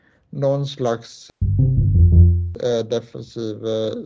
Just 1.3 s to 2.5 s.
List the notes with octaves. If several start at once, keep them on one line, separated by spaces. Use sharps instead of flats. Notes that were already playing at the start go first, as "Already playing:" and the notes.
G1
C3
G1
F2
F2